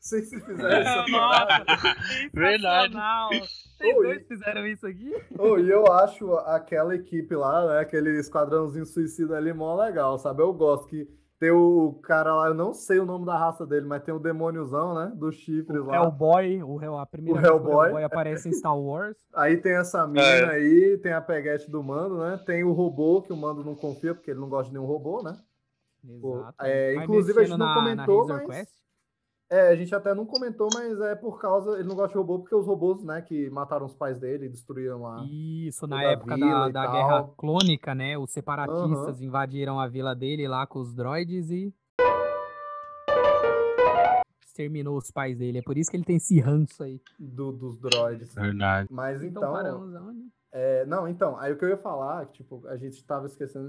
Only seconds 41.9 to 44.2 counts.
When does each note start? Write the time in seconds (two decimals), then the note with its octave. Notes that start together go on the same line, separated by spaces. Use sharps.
41.99 B4
42.05 D5
43.08 D5
43.16 B4
43.24 D5
43.43 A#4
43.78 B4
43.86 D#5
43.95 F5
44.05 F#5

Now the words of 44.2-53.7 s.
exterminou os pais dele. É por isso que ele tem esse ranço aí. Do, dos droids. Verdade. Mas Então, então. paramos é, não, então, aí o que eu ia falar, que, tipo, a gente tava esquecendo